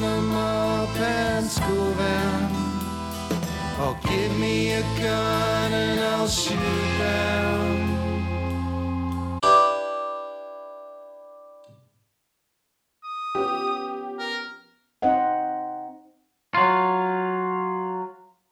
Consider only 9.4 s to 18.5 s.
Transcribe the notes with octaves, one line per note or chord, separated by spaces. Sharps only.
D4 E4 G4 B4
D#6
F3 B3 C#4 G4
A#4
C4 D#4 C5 D#5 F#5
F#3 F4